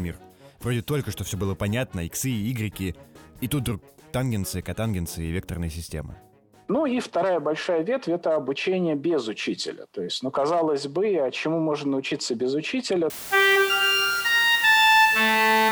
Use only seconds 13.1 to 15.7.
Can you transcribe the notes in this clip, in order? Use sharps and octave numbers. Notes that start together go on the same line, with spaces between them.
G4
F6
A#5
A5
A3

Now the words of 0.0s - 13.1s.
мир. Вроде только что все было понятно, иксы и игреки, и тут вдруг тангенсы, котангенсы и векторные системы. Ну и вторая большая ветвь– это обучение без учителя. То есть, ну, казалось бы, а чему можно научиться без учителя?